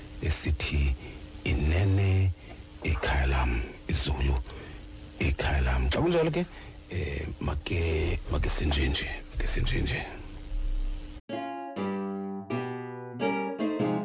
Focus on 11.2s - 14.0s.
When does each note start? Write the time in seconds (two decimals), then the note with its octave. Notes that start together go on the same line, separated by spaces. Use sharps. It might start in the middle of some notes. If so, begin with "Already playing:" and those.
11.29 C#4 F4
11.76 G2 G4
12.50 B2 B3 G4
13.19 G3 C#4 A#4
13.59 A3 D#4 C5
13.79 C3 F3 G#3 D#4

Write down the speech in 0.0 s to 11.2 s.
esithi inene ekhaya lam. Izulu ekhaya lam xa kunjalo ke? Eh make make sinjinje make sinjinje